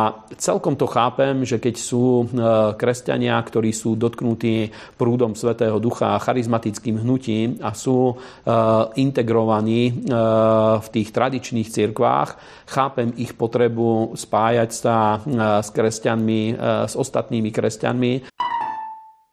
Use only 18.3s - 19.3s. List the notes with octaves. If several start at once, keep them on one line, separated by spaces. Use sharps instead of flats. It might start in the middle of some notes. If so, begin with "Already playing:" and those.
B5
A#5
A5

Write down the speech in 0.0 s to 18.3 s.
celkom to chápem, že keď sú e, kresťania, ktorí sú dotknutí prúdom Svetého Ducha a charizmatickým hnutím a sú e, integrovaní e, v tých tradičných cirkvách, chápem ich potrebu spájať sa s kresťanmi, s ostatnými kresťanmi,